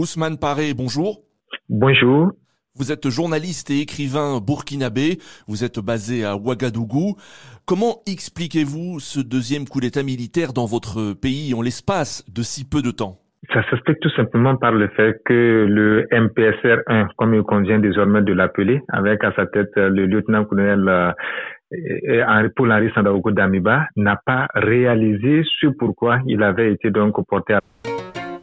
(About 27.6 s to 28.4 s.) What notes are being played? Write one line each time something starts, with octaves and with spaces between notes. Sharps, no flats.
C#4 A#4
F#3
F3 C#4 F4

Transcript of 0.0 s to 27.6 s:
Ousmane Paré, bonjour. Bonjour. Vous êtes journaliste et écrivain burkinabé, vous êtes basé à Ouagadougou. Comment expliquez-vous ce deuxième coup d'État militaire dans votre pays en l'espace de si peu de temps? Ça s'explique tout simplement par le fait que le MPSR 1, comme il convient désormais de l'appeler, avec à sa tête le lieutenant-colonel euh, Paul-Henri Sandaogo Damiba n'a pas réalisé ce pourquoi il avait été donc porté à